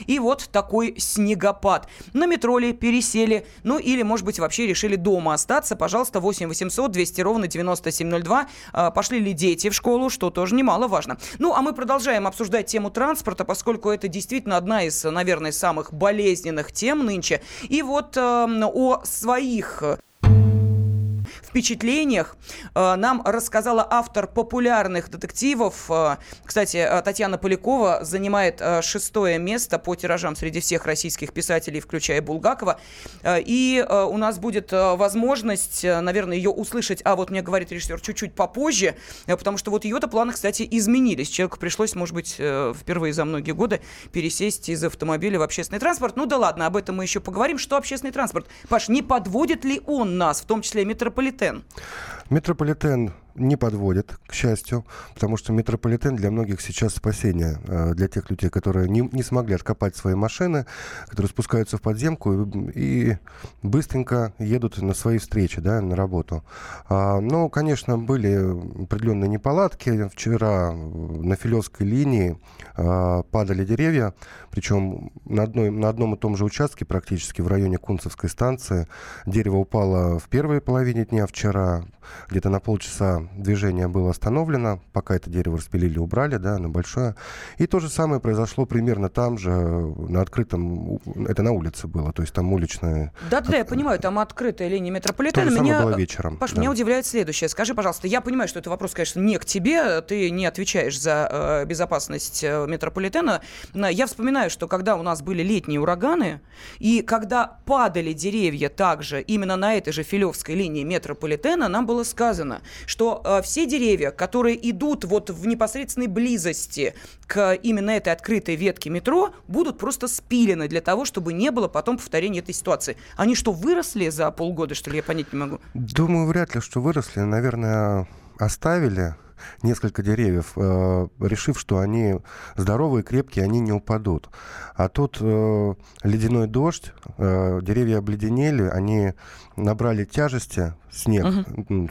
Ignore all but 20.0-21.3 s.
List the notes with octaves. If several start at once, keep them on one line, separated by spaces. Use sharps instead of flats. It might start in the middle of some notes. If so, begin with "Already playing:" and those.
G#2 A3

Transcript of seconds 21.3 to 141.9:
впечатлениях э, нам рассказала автор популярных детективов. Э, кстати, э, Татьяна Полякова занимает э, шестое место по тиражам среди всех российских писателей, включая Булгакова. Э, и э, у нас будет э, возможность, э, наверное, ее услышать, а вот мне говорит режиссер, чуть-чуть попозже, э, потому что вот ее-то планы, кстати, изменились. Человеку пришлось, может быть, э, впервые за многие годы пересесть из автомобиля в общественный транспорт. Ну да ладно, об этом мы еще поговорим. Что общественный транспорт? Паш, не подводит ли он нас, в том числе метрополитен? Метрополитен не подводит, к счастью, потому что метрополитен для многих сейчас спасение. Э, для тех людей, которые не, не смогли откопать свои машины, которые спускаются в подземку и, и быстренько едут на свои встречи, да, на работу. А, но, конечно, были определенные неполадки. Вчера на Филевской линии а, падали деревья, причем на, одной, на одном и том же участке, практически в районе Кунцевской станции. Дерево упало в первой половине дня вчера, где-то на полчаса движение было остановлено, пока это дерево распилили, убрали, да, на большое. И то же самое произошло примерно там же, на открытом, это на улице было, то есть там уличная... Да-да, я понимаю, там открытая линия метрополитена. То же меня, было вечером. Паш, да. меня удивляет следующее. Скажи, пожалуйста, я понимаю, что это вопрос, конечно, не к тебе, ты не отвечаешь за э, безопасность э, метрополитена. Я вспоминаю, что когда у нас были летние ураганы, и когда падали деревья также именно на этой же Филевской линии метрополитена, нам было сказано, что э, все деревья, которые идут вот в непосредственной близости к именно этой открытой ветке метро, будут просто спилены для того, чтобы не было потом повторения этой ситуации. Они что, выросли за полгода, что ли? Я понять не могу. Думаю, вряд ли, что выросли. Наверное, оставили несколько деревьев, э, решив, что они здоровые, крепкие, они не упадут. А тут э, ледяной дождь, э, деревья обледенели, они набрали тяжести, снег, угу.